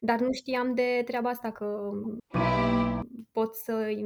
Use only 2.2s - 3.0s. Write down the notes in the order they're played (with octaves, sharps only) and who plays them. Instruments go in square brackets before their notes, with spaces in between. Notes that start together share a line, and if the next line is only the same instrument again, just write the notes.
[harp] B1 D6 D#7 [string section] A#3 E4 G4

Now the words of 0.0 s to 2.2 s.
Dar nu știam de treaba asta, că